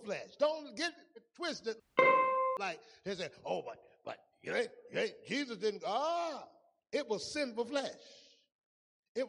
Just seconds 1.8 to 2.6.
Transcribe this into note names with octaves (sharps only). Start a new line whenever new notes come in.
C5